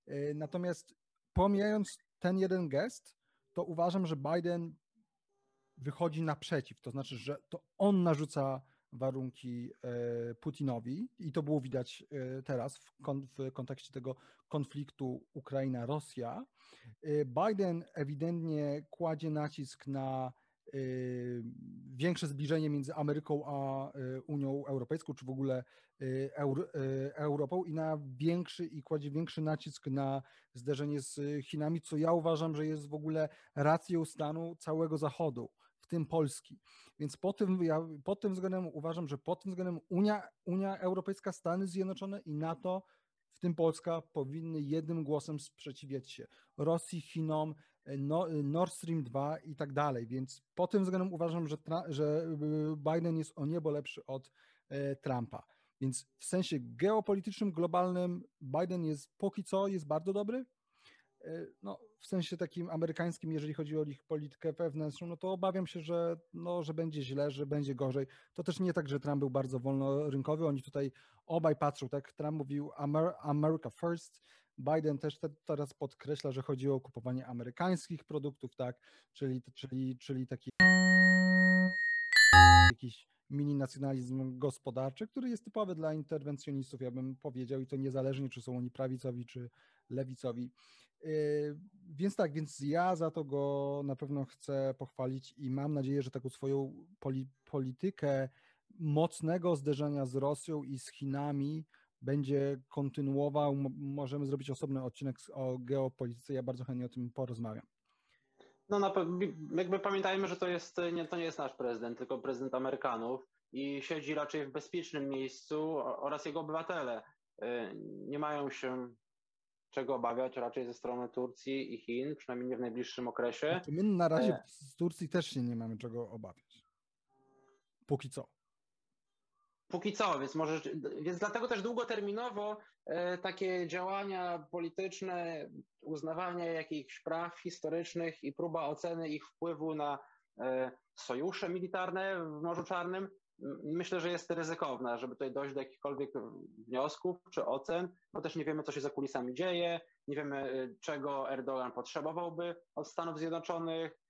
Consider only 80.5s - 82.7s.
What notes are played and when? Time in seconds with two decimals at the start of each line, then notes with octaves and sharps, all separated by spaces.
80.60 F#3 A#6
82.13 A6 B6
82.33 F2 G#5 D#6 G#6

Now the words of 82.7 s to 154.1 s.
jakiś mini nacjonalizm gospodarczy, który jest typowy dla interwencjonistów, ja bym powiedział, i to niezależnie, czy są oni prawicowi, czy lewicowi. Yy, więc tak, więc ja za to go na pewno chcę pochwalić i mam nadzieję, że taką swoją poli politykę mocnego zderzenia z Rosją i z Chinami będzie kontynuował. Możemy zrobić osobny odcinek o geopolityce. Ja bardzo chętnie o tym porozmawiam. No na jakby pamiętajmy, że to, jest, nie, to nie jest nasz prezydent, tylko prezydent Amerykanów i siedzi raczej w bezpiecznym miejscu oraz jego obywatele y, nie mają się czego obawiać raczej ze strony Turcji i Chin, przynajmniej nie w najbliższym okresie. Znaczy my na razie e, z Turcji też się nie mamy czego obawiać. Póki co. Póki co, więc może, więc dlatego też długoterminowo e, takie działania polityczne, uznawanie jakichś praw historycznych i próba oceny ich wpływu na e, sojusze militarne w Morzu Czarnym, myślę, że jest ryzykowna, żeby tutaj dojść do jakichkolwiek wniosków czy ocen, bo też nie wiemy, co się za kulisami dzieje, nie wiemy, e, czego Erdogan potrzebowałby od Stanów Zjednoczonych,